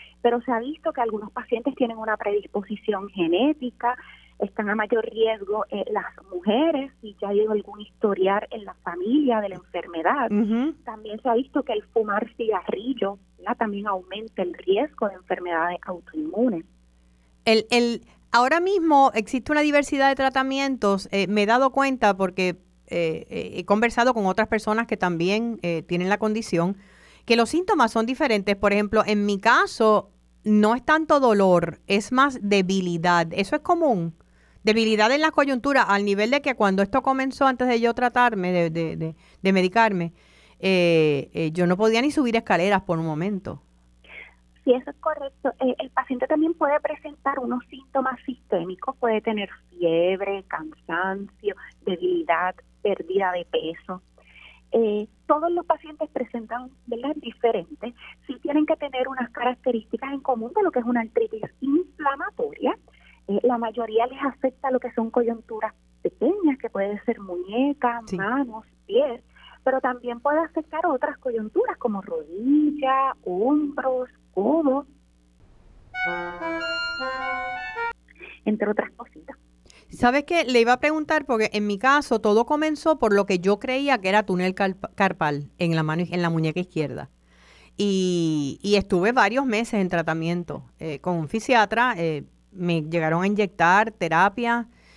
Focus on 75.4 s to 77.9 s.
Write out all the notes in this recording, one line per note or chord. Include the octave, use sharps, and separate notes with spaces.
F#5
F3
E4
F6
C4
F#5
A5
A#4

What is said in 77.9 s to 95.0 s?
entre otras cositas. ¿Sabes qué? Le iba a preguntar porque en mi caso todo comenzó por lo que yo creía que era túnel carpal en la mano en la muñeca izquierda. Y, estuve varios meses en tratamiento eh, con un fisiatra. Eh, me llegaron a inyectar terapia